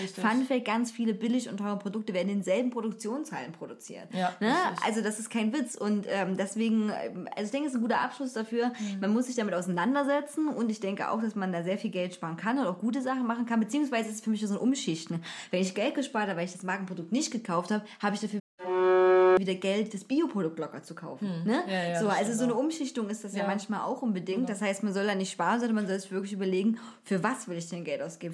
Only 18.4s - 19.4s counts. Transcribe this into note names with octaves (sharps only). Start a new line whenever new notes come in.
F#3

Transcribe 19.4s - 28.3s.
wieder Geld, das Bioprodukt locker zu kaufen. Ne? Hm. Ja, ja, so, also so eine. Umschichtung ist das ja, Ja. manchmal auch unbedingt. Das heißt, man soll da nicht sparen, sondern man soll sich wirklich überlegen, für was will ich denn Geld ausgeben?